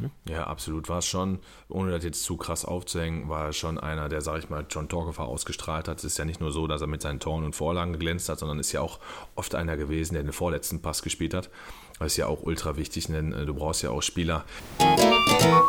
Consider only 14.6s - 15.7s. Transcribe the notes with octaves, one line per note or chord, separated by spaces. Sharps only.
F2 D#3 G#5
A3 A#3 E4 F#4 A#4 D5 F5
D6 F7
B3 D4 D#4
E2 E3 B3 A#4
C#6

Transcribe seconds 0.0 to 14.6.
Ne? Ja, absolut. War es schon, ohne das jetzt zu krass aufzuhängen, war er schon einer, der, sag ich mal, John Torgefahr ausgestrahlt hat. Es ist ja nicht nur so, dass er mit seinen Toren und Vorlagen geglänzt hat, sondern ist ja auch oft einer gewesen, der den vorletzten Pass gespielt hat. Das ist ja auch ultra wichtig, denn äh, du brauchst ja auch Spieler,